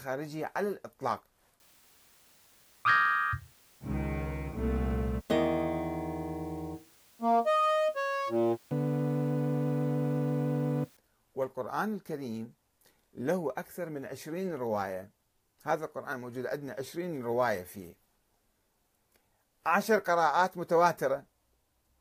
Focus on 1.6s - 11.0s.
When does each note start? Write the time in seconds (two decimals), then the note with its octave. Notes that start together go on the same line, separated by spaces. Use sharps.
2.85 D6 D#6 F6 G6 G#6 A#6
3.83 C#2 D#3
4.54 C2 A#2 A3
5.30 E2 D#3 D#5
7.22 A#3
7.46 D#5
7.96 C#5
8.29 A#2
8.71 D3 B3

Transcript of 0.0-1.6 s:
خارجه على الإطلاق.